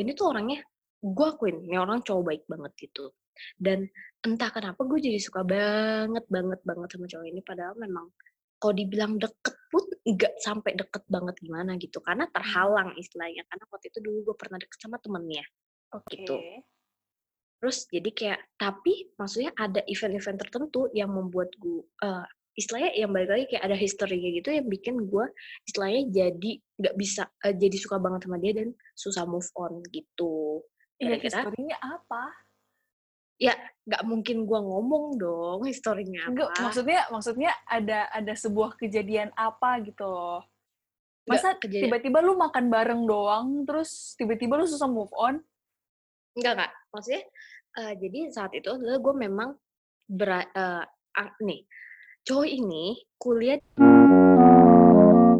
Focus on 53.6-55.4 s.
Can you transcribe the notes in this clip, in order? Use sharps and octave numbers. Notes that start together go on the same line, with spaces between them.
A#2 C#4
F#2
F2 B3
A#3
G#3
A#3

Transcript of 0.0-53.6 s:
ini tuh orangnya gue akuin ini orang cowok baik banget gitu. Dan entah kenapa gue jadi suka banget banget banget sama cowok ini. Padahal memang kalau dibilang deket pun nggak sampai deket banget gimana gitu karena hmm. terhalang istilahnya karena waktu itu dulu gue pernah deket sama temennya okay. gitu Terus jadi kayak tapi maksudnya ada event-event tertentu yang membuat gue uh, istilahnya yang balik lagi kayak ada history kayak gitu yang bikin gue istilahnya jadi nggak bisa uh, jadi suka banget sama dia dan susah move on gitu. Iya, historinya apa? Ya, nggak mungkin gue ngomong dong historinya apa. Enggak, maksudnya maksudnya ada ada sebuah kejadian apa gitu Masa tiba-tiba lu makan bareng doang, terus tiba-tiba lu susah move on? Enggak, enggak. Maksudnya, uh, jadi saat itu adalah gue memang ber, uh, nih, cowok ini kuliah